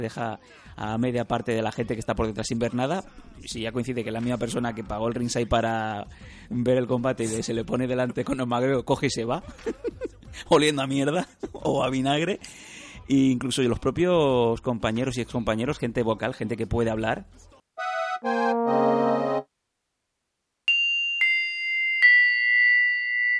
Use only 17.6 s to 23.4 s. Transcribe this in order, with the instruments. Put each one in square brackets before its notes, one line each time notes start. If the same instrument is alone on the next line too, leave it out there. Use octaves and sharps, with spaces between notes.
[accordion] E5 F#5 D#6
[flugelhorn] A#3 [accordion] C5 G5 G#5
[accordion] C#3 C4 D#5
[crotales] F7
C7
B6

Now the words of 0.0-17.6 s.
deja a media parte de la gente que está por detrás sin ver nada. Si ya coincide que la misma persona que pagó el ringside para ver el combate y se le pone delante con el magreo, coge y se va, oliendo a mierda o a vinagre. E incluso los propios compañeros y excompañeros, gente vocal, gente que puede hablar,